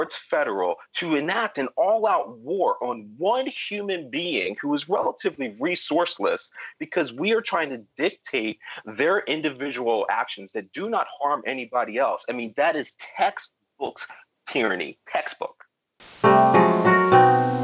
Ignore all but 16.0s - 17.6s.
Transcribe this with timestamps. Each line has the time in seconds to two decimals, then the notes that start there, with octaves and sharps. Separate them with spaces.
16.24 C3 G3 A3
16.54 F3 F#3 G#3 A3
16.85 F#3 F#4 A#4
17.12 B2 C4 D#4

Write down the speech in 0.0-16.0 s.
it's federal, to enact an all out war on one human being who is relatively resourceless because we are trying to dictate their individual actions that do not harm anybody else. I mean, that is textbooks tyranny, textbook.